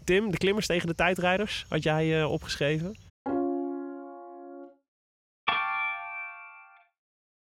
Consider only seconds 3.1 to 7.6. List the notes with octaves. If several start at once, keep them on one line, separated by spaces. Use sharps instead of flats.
C#4 F4
F5 G5 A5 C#6 D6